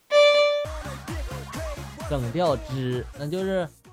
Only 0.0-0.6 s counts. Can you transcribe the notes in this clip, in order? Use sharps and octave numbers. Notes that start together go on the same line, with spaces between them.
D5